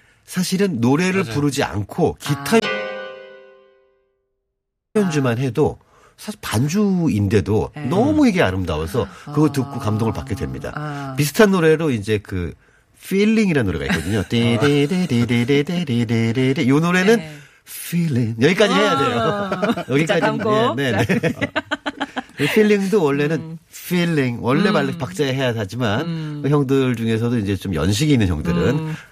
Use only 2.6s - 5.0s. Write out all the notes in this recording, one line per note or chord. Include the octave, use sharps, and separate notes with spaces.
G4 B4 C5 D#5 F#5 G5